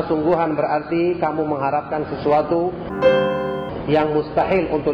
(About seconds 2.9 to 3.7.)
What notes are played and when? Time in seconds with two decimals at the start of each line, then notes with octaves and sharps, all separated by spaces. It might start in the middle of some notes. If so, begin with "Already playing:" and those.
Already playing: D#2 D3 G3
3.02 D#2 D3 G3 C5 C6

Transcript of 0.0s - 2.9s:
kesungguhan berarti kamu mengharapkan sesuatu